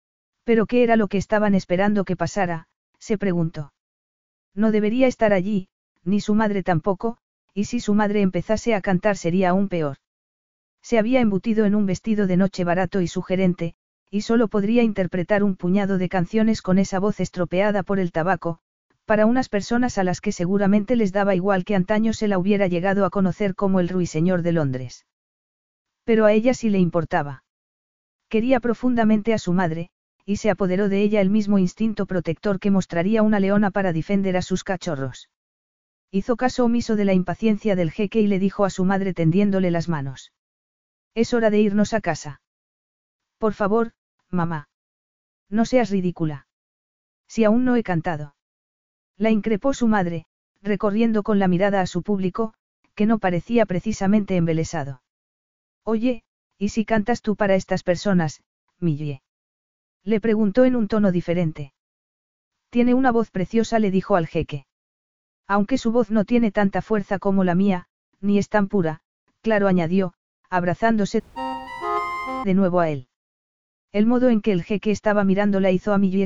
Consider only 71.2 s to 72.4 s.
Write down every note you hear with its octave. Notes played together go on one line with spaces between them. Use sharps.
C4 A#5
B5
F4 G#4
C6
C4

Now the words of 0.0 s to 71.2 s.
¿Pero qué era lo que estaban esperando que pasara? se preguntó. No debería estar allí, ni su madre tampoco, y si su madre empezase a cantar sería aún peor. Se había embutido en un vestido de noche barato y sugerente, y solo podría interpretar un puñado de canciones con esa voz estropeada por el tabaco, para unas personas a las que seguramente les daba igual que antaño se la hubiera llegado a conocer como el ruiseñor de Londres. Pero a ella sí le importaba. Quería profundamente a su madre, y se apoderó de ella el mismo instinto protector que mostraría una leona para defender a sus cachorros. Hizo caso omiso de la impaciencia del jeque y le dijo a su madre tendiéndole las manos. Es hora de irnos a casa. Por favor, mamá. No seas ridícula. Si aún no he cantado. La increpó su madre, recorriendo con la mirada a su público, que no parecía precisamente embelesado. Oye, ¿y si cantas tú para estas personas, Millie? Le preguntó en un tono diferente. Tiene una voz preciosa, le dijo al jeque. Aunque su voz no tiene tanta fuerza como la mía, ni es tan pura, claro, añadió, abrazándose